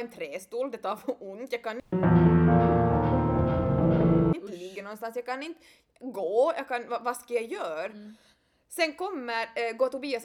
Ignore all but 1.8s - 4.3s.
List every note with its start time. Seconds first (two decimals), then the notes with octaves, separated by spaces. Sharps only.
1.92 F#3
2.03 E2 F3
2.25 A3
2.48 A#2
2.69 A#2
2.91 D#2
3.12 C4
3.34 F#1
3.57 F#1
3.78 A#1 E3
4.00 E3 A3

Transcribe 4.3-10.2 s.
inte ligga någonstans, jag kan inte gå, jag kan, vad, vad ska jag göra? Sen kommer, eh, går Tobias